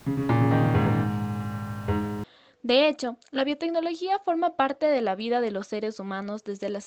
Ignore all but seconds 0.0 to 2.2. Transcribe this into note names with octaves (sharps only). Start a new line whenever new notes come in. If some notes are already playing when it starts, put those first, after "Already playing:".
C#3
C#3
A#2
C#3
D#3
C#3
G#2
G#2
G#2